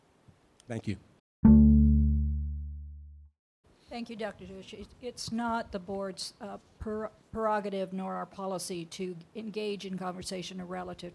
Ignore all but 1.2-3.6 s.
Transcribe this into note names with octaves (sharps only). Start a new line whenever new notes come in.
D2 A3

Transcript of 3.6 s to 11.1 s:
Thank you, Dr. Dush. It's not the board's uh, per- prerogative nor our policy to engage in conversation relative